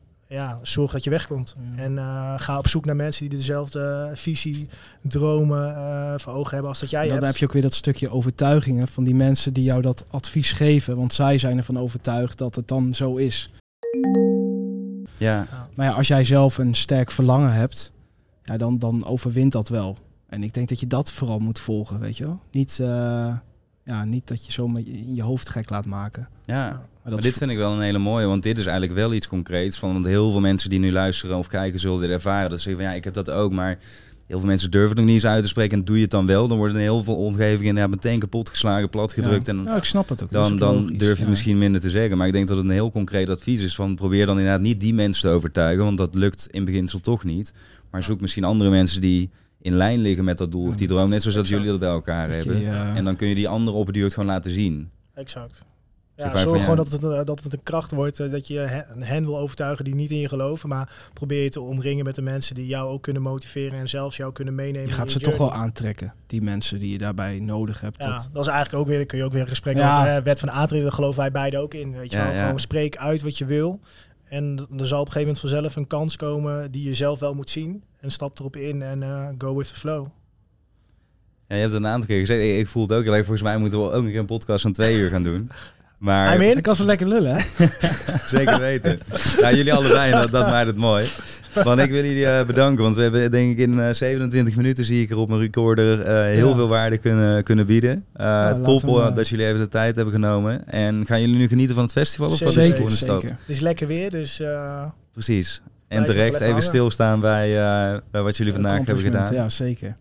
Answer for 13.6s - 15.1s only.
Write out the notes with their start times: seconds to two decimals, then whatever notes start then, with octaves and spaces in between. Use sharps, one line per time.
13.83 A#4
13.94 C4
14.04 G3
14.15 A#4